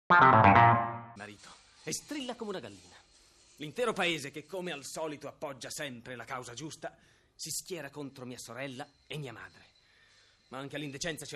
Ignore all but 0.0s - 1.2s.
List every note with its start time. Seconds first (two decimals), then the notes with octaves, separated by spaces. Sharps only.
0.10 F3
0.22 C3
0.33 A2
0.44 G2
0.55 A#2